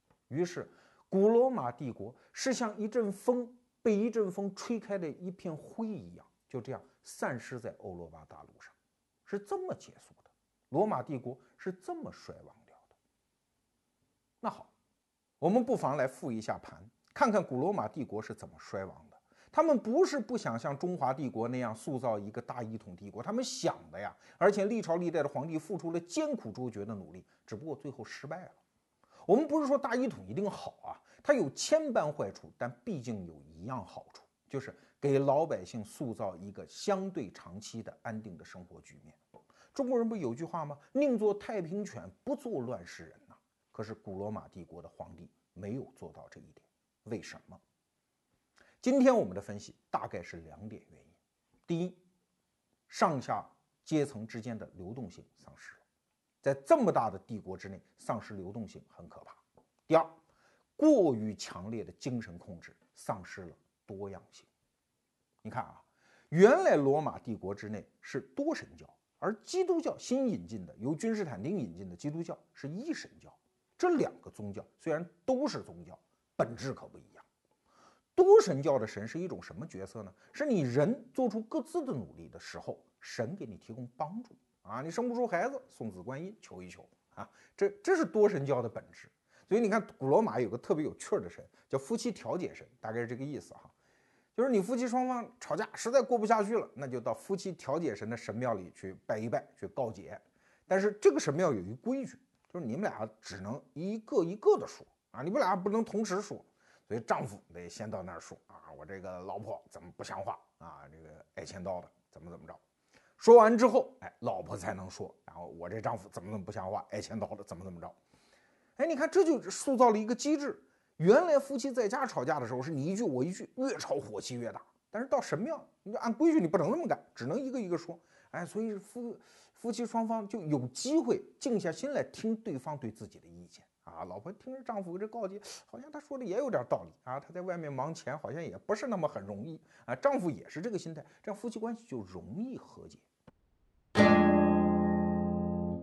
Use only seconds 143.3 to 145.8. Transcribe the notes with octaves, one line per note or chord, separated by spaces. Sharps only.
F2 G#3 D4